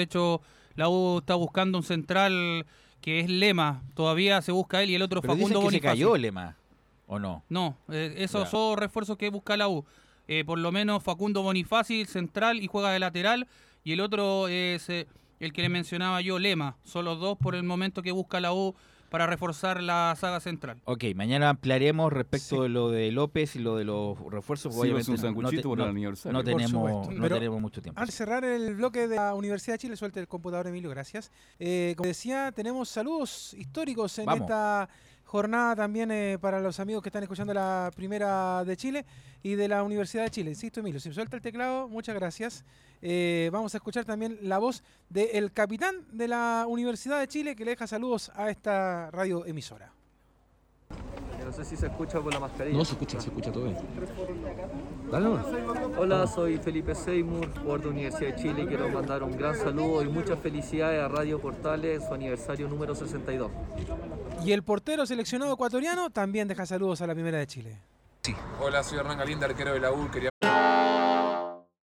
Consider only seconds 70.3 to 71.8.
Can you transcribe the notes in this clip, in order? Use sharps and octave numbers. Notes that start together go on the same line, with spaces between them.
F2 G#3 C4 A4 A#4